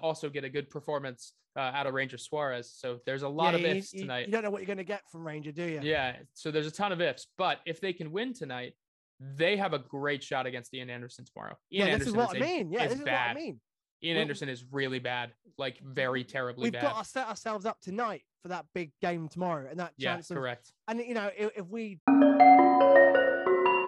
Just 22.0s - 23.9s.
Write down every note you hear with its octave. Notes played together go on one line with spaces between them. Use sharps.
C#4
D5
F#5
F4
C#5
E5
C5
F#4
B5